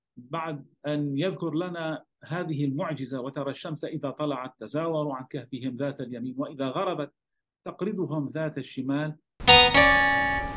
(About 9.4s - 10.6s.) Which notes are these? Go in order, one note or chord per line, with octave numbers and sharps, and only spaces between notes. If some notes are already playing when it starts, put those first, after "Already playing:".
B3 A#5 D#6
C#4 D5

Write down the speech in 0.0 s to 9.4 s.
بعد أن يذكر لنا هذه المعجزة وترى الشمس إذا طلعت تزاور عن كهفهم ذات اليمين وإذا غربت تقرضهم ذات الشمال